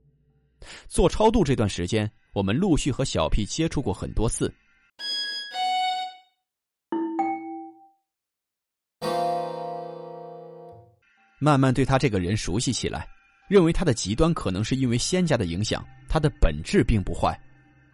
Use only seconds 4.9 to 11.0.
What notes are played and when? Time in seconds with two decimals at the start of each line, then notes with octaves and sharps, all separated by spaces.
5.01 G#6
5.53 F#5
6.92 E4
7.19 G5
9.02 E3 A#3 C4 C#4 D#4 F4